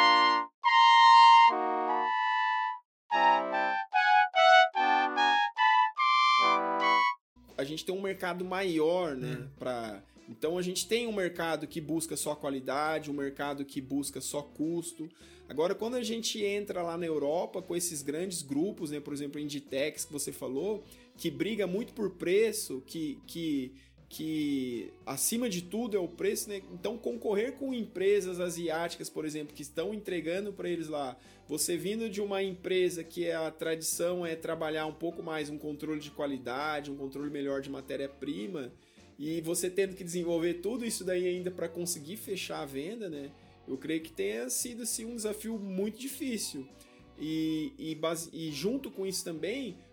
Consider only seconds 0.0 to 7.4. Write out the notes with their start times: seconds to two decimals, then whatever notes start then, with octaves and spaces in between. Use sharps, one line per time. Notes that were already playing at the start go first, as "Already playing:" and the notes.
Already playing: A#3 D4 F4 A#5 C6
0.65 A#5 C6
1.48 A#3 D#4 F#4
1.89 A5 B5
3.11 G3 C4 E4 G#5 A#5
3.52 G5 A5
3.93 F#5 G#5
4.35 E5 F#5
4.76 B3 D4 F#4 G5 A5
5.16 G#5 A#5
5.57 A5 B5
5.98 C6 D6
6.39 G3 B3 E4
6.81 B5 C#6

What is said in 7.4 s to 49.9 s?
a gente tem um mercado maior, né? Uhum. Para então a gente tem um mercado que busca só qualidade, um mercado que busca só custo. Agora, quando a gente entra lá na Europa com esses grandes grupos, né, por exemplo, Inditex que você falou, que briga muito por preço, que, que, que acima de tudo é o preço, né? Então concorrer com empresas asiáticas, por exemplo, que estão entregando para eles lá, você vindo de uma empresa que é a tradição é trabalhar um pouco mais um controle de qualidade, um controle melhor de matéria-prima, e você tendo que desenvolver tudo isso daí ainda para conseguir fechar a venda, né? Eu creio que tenha sido assim, um desafio muito difícil. E, e, base, e junto com isso também,